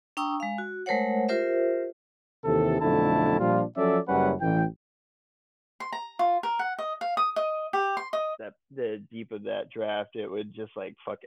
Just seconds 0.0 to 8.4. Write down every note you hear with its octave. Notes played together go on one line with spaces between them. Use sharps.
D4 G5 A#5 C#6 D#6 E6
G#3 F5
F#4
G#3 A3 A#4 C5 C#5 F#5
F4 G4 A#4 C5 E5
D#2 C3 E3 A4
B1 F2 D3 A3 E4 A5
A#2 F3 G3 D4 F4
F3 F#3 C#4 A4 D5 E5
F#1 F#2 G3 C#4 B4 F#5
A1 E3 G5
C6
A#5
F4
A#4
F#5
D#5
F5
D#6
D#5
G4
C6
D#5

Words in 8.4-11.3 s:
that the deep of that draft, it would just like fuck